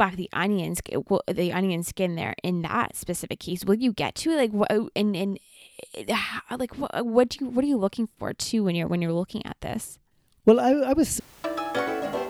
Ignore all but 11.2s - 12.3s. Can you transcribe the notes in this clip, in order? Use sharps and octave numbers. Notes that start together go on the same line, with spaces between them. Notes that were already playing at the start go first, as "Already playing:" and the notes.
D#3 E4 D5
G#5 E6
C#4 F#4 G#4 B4 D5 F#5 C#6
E4 A4 G5
D#3 G#3 D4
A3 B3 G4 C5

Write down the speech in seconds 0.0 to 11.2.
back the onions, the onion skin there in that specific case, will you get to like what and and like what what do you what are you looking for too when you're when you're looking at this? Well, I, I was